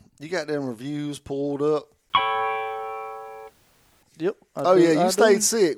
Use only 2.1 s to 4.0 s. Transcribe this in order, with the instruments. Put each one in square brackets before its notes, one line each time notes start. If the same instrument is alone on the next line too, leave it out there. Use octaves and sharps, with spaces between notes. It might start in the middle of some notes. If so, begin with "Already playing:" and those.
[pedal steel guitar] A4 C#5 G5 B5 C#6